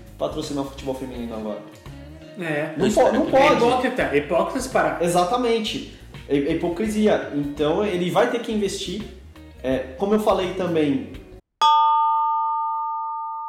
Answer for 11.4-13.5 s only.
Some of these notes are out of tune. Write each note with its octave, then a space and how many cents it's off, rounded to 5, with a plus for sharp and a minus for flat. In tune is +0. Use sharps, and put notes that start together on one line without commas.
A5 +35 D#6 -45